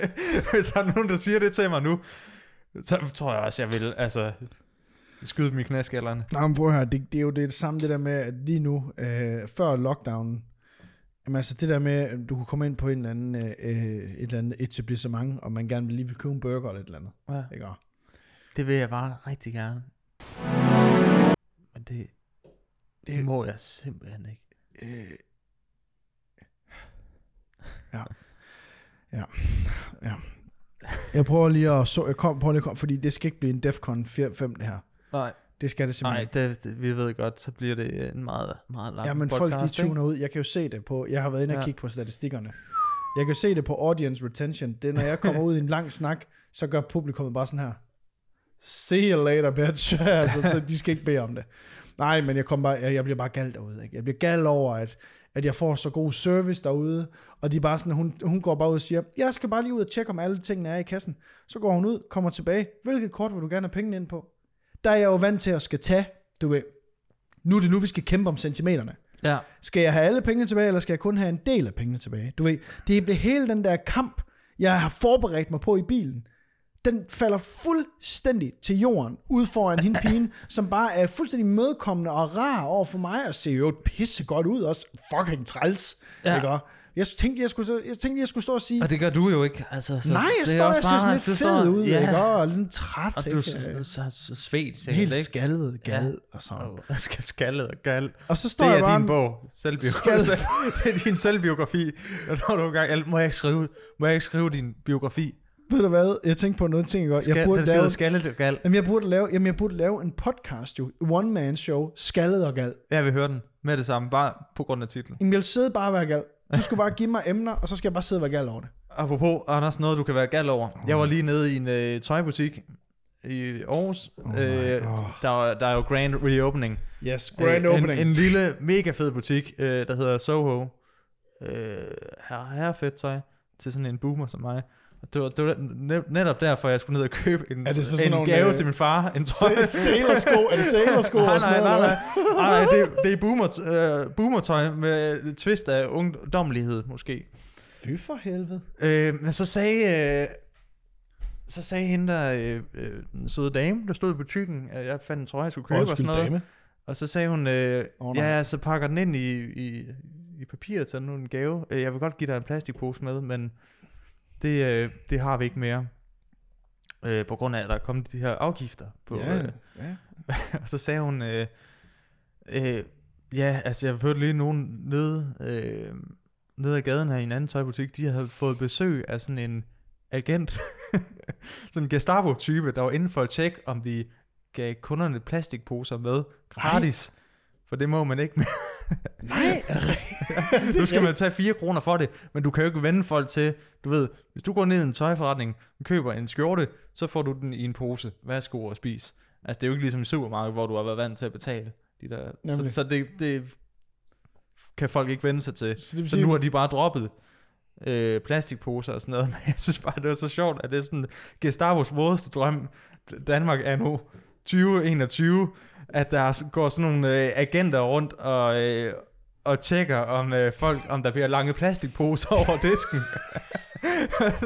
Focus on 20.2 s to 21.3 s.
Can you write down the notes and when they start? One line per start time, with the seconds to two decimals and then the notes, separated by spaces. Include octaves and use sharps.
20.33 C3 E3 F#3 A3 B3
20.90 D3 E3 F#3 A#3 D4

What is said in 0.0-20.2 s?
hvis der er nogen, der siger det til mig nu, så tror jeg også, jeg vil, altså, skyde dem i knæskallerne. Nå, men prøv at høre, det, det er jo det samme det der med, at lige nu, øh, før lockdownen, jamen altså det der med, at du kunne komme ind på en eller anden, øh, et eller andet etablissement, og man gerne vil lige vil købe en burger eller et eller andet. Ja. Ikke? Det vil jeg bare rigtig gerne,